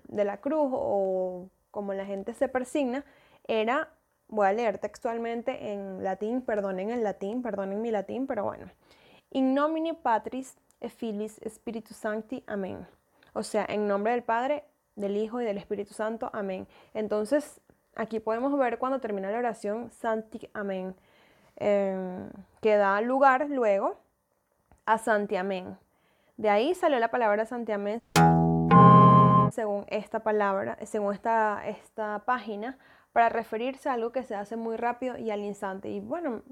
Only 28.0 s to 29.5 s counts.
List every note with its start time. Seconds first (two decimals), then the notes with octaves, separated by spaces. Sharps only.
28.16 E2
28.71 C3 F3 G#3 C6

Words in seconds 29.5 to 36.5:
según esta palabra, según esta, esta página, para referirse a algo que se hace muy rápido y al instante. Y bueno,